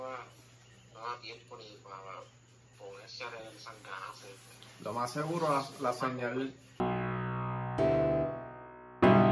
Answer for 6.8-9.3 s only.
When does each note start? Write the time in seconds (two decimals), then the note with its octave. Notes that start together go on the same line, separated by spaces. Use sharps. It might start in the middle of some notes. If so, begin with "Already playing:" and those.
Already playing: B1 B2
7.78 D2 D3 B3 E4 G4
9.02 B1 B2 D3 G3 E4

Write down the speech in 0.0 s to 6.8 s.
da, no da tiempo ni para ponerse a sanganazo. Lo más seguro la, la señal,